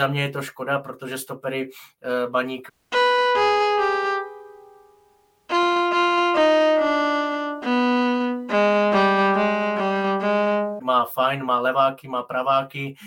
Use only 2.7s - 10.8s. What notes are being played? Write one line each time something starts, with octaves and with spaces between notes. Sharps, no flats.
B4
G#4
G4
F4
F4
D#4
D4
B3
G#3
G3
G#3
G3
G#3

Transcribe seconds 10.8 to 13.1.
má fajn, má leváky, má praváky